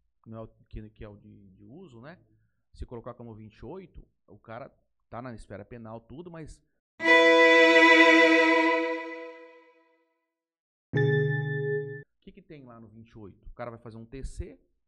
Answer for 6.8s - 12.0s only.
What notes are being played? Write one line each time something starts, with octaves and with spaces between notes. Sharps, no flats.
E4 B4
B2 D3 G#4 A6